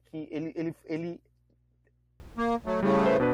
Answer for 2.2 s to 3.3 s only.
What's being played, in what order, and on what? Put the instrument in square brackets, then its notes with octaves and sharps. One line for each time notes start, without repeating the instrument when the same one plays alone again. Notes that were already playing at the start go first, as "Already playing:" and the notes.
[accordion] A#3
F#3 A3
[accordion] A2 C#3 A3 [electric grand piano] G3
[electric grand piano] B4 C5
B2 D4 B4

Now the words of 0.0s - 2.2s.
Que ele, ele, ele